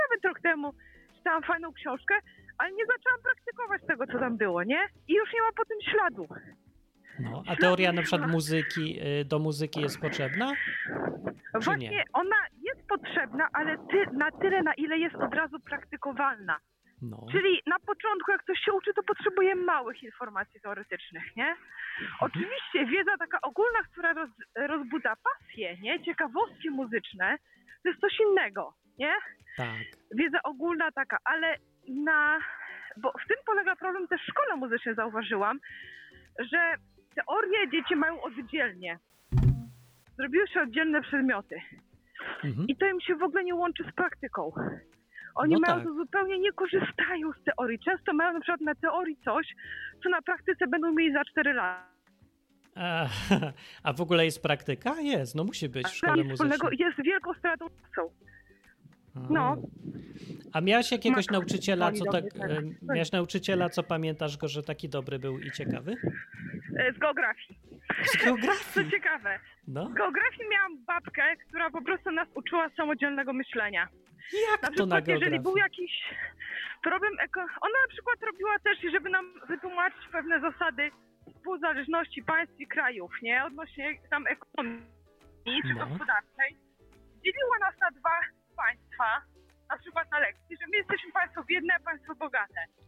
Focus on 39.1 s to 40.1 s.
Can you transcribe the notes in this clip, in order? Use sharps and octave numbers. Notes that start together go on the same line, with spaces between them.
B2
A3
B2
A#3